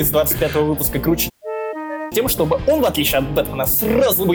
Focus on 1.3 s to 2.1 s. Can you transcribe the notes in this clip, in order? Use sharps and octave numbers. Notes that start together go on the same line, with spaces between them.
A4 D#5
D#4
D5
D#5